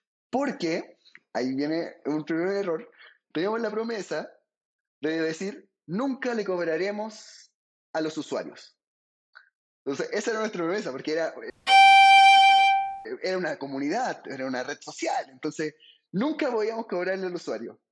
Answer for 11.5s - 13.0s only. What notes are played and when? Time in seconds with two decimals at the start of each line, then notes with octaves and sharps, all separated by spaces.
11.67 G5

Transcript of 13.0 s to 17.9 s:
era una comunidad, era una red social. Entonces, nunca podíamos cobrarle al usuario.